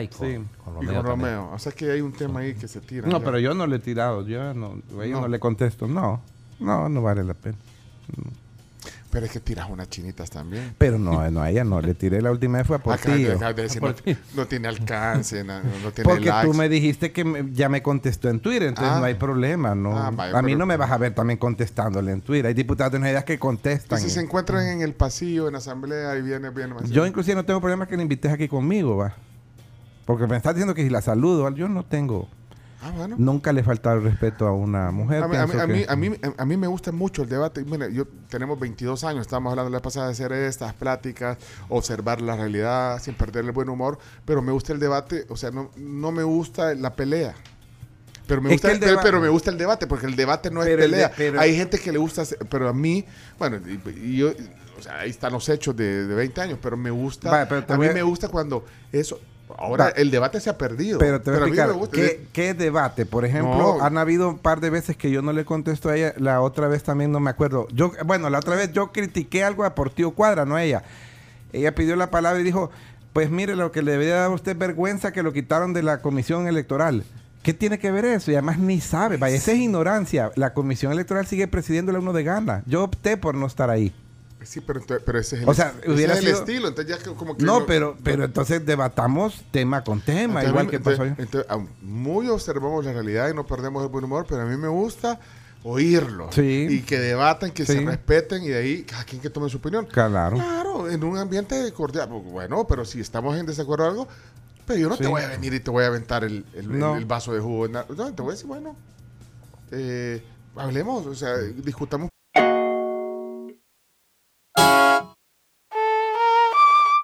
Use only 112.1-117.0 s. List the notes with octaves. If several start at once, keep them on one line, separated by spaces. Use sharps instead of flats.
A#3 F#4 G#4 D#5 F5 F#5
C#4 E4 F#4 G#4 F5
A4
A#4
D6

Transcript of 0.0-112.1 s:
y con, Sí. con Y Romeo. con también. Romeo. O sea que hay un tema ahí que se tira. No, ya. pero yo no le he tirado, yo no, a ella No. no. le contesto, no, no, no vale la pena. Pero es que tiras unas chinitas también. Pero no, no, a ella no, le tiré la última vez fue a Portillo. acá de decir, no, no tiene alcance, no, no tiene Porque likes. tú me dijiste que me- ya me contestó en Twitter, entonces Ah. no hay problema. No, Ah, vaya, a mí pero- no me vas a ver también contestándole en Twitter. Hay diputados de una idea que Y contestan. si se encuentran en el pasillo, en la asamblea, y viene, viene. más- Yo inclusive no tengo problema que la invites aquí conmigo, va. Porque me estás diciendo que si la saludo, yo no tengo. Ah, bueno. Nunca le he faltado el respeto a una mujer. A mí, a, mí, a, mí, que- a, mí, a mí me gusta mucho el debate. Mira, yo tenemos 22 años, estábamos hablando la pasada de hacer estas pláticas, observar la realidad sin perder el buen humor, pero me gusta el debate, o sea, no, no me gusta la pelea. Pero me, Es gusta, que el pero, me gusta el debate, porque el debate no es de- pelea. pero- Hay gente que le gusta, hacer- pero a mí, bueno, y, y yo, o sea, ahí están los hechos de, de 20 años, pero me gusta, pero a mí me gusta cuando eso, ahora el debate se ha perdido. Pero te voy a explicar. ¿qué, qué debate? Por ejemplo, No. han habido un par de veces que yo no le contesto a ella. La otra vez también no me acuerdo. Yo, bueno, la otra vez yo critiqué algo a Portillo Cuadra, no a ella. Ella pidió la palabra y dijo, pues mire, lo que le debería dar a usted vergüenza que lo quitaron de la comisión electoral. ¿Qué tiene que ver eso? Y además ni sabe. Vaya, esa es ignorancia. La comisión electoral sigue presidiéndola uno de gana. Yo opté por no estar ahí. Sí, pero, pero ese es el, O sea, ese hubiera es el sido- estilo, entonces ya como que... No, pero, pero entonces debatamos tema con tema, Entonces, igual mí- que pasó entonces- yo. entonces, muy observamos la realidad y no perdemos el buen humor, pero a mí me gusta oírlos. Sí. Y que debatan, que se Sí. respeten y de ahí cada quien que tome su opinión. Claro. Claro, en un ambiente cordial. Pues, Bueno, pero si estamos en desacuerdo algo, pero yo no te Sí. voy a venir y te voy a aventar el, el- el- No. el vaso de jugo. No, te voy a decir, bueno, eh, hablemos, o sea, discutamos